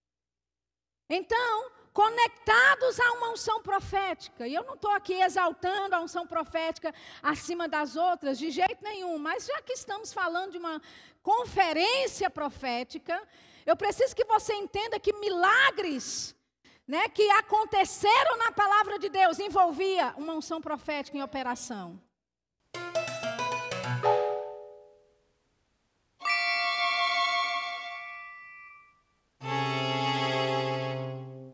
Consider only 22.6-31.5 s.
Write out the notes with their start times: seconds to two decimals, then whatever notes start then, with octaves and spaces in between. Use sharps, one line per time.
22.74 F4
22.95 E5
23.07 E5
23.23 A#3
23.39 B4
23.52 B4
23.71 F#3
23.84 B2
24.03 G#4 B4 D5 F#5 G#5 A5
26.25 F5 C#6 D6 B6 D7
29.42 C3 C#4 G#4 A4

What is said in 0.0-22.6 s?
Então, conectados a uma unção profética. E eu não estou aqui exaltando a unção profética acima das outras, de jeito nenhum, mas já que estamos falando de uma conferência profética, eu preciso que você entenda que milagres né, que aconteceram na palavra de Deus envolvia uma unção profética em operação.